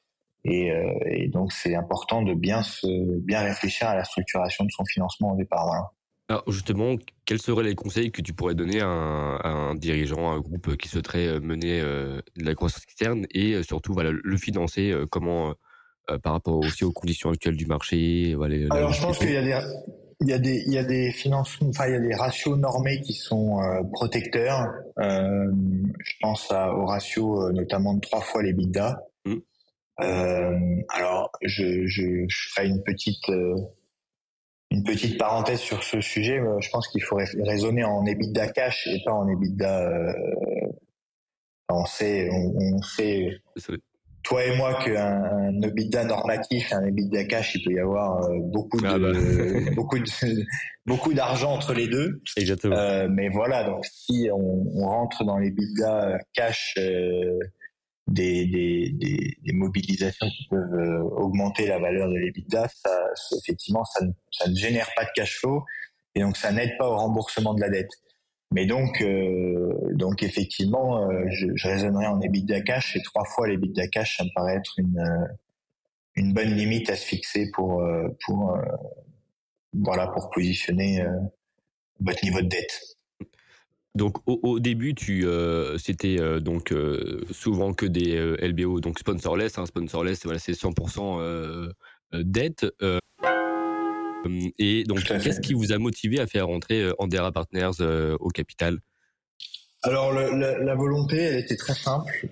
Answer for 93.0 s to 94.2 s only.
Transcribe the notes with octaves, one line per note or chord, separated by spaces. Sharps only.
E4 G#4 C5 F5 F#5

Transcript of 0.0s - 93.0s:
Et, euh, et, donc, c'est important de bien, se, bien réfléchir à la structuration de son financement au départ. Voilà. Alors justement, quels seraient les conseils que tu pourrais donner à un, à un dirigeant, à un groupe qui souhaiterait mener euh, de la croissance externe et surtout voilà le financer comment par rapport aussi aux conditions actuelles du marché voilà, Alors je pense qu'il y a des il y a des il y a des financements enfin il y a des ratios normés qui sont euh, protecteurs euh, je pense à, au ratio euh, notamment de trois fois les bidas mmh. euh, alors je, je, je ferai une petite euh, une petite parenthèse sur ce sujet je pense qu'il faut raisonner en EBITDA cash et pas en EBITDA on sait on, on sait toi et moi qu'un un EBITDA normatif, un EBITDA cash, il peut y avoir euh, beaucoup de, ah bah. beaucoup de, beaucoup d'argent entre les deux. Exactement. Euh, mais voilà, donc si on, on rentre dans les EBITDA cash euh, des, des, des, des, mobilisations qui peuvent euh, augmenter la valeur de l'EBITDA, ça, effectivement, ça ça ne génère pas de cash flow et donc ça n'aide pas au remboursement de la dette. Mais donc, euh, donc effectivement, euh, je, je raisonnerais en EBITDA cash et trois fois l'EBITDA cash, ça me paraît être une euh, une bonne limite à se fixer pour pour voilà pour positionner votre niveau de dette. Donc au, au début, tu c'était donc souvent que des LBO, donc sponsorless. Hein, sponsorless, voilà, c'est 100% dette.